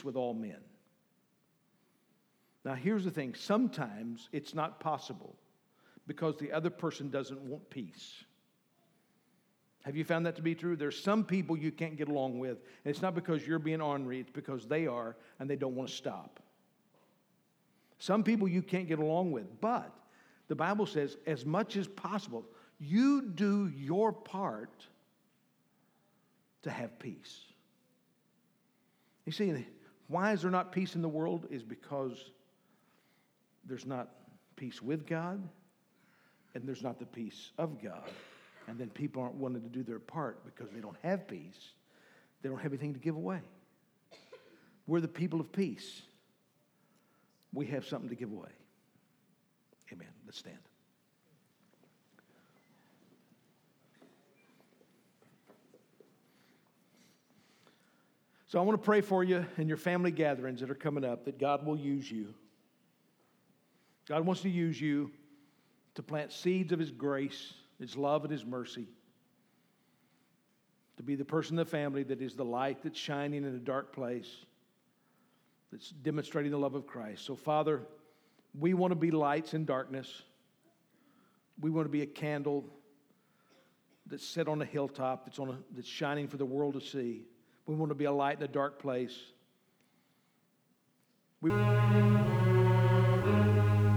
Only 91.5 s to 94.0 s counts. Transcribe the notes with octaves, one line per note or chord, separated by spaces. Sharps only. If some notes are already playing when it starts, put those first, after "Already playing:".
Already playing: A#2 G#3
C3
A#2 F#3
G#2 G#3
G#3